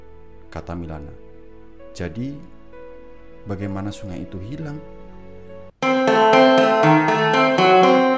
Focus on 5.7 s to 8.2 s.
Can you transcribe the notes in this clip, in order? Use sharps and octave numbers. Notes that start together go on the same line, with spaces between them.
C4
A3
C4
A3
D#3
A3
C4
F#3
C4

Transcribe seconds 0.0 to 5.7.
kata Milana. Jadi, bagaimana sungai itu hilang?